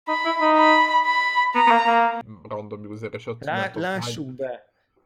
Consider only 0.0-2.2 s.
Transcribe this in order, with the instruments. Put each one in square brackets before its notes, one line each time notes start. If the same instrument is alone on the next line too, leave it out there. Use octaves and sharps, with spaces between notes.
[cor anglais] D#4 [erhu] B5
[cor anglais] E4
D#4
[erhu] B5
B5
[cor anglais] B3 [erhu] A#5
[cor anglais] B3
A#3
A#3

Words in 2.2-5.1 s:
random user, és ott Lá, lássuk be,